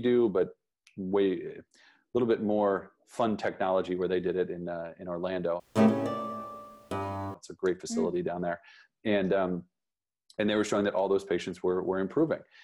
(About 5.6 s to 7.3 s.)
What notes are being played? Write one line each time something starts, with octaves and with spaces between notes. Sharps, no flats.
A2 C#3 A3 A#3 G4
C#4
D5
G2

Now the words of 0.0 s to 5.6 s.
do, but way a little bit more fun technology where they did it in, uh, in Orlando.